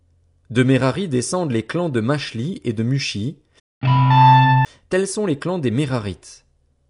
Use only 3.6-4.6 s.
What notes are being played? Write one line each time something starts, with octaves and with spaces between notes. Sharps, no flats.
C3 E5 B5
A5